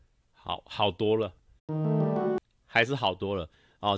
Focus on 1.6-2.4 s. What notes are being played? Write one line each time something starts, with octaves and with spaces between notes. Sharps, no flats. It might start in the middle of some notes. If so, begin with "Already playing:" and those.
D#3
A3
G3
F#4